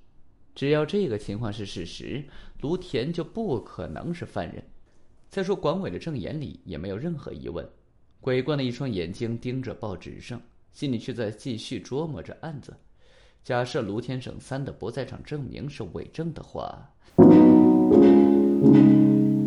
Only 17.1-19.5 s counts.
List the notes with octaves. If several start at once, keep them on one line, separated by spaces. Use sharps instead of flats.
F#3 B3 D#4
G#3 C#4 F4 G#4
C#3 G#3 D#4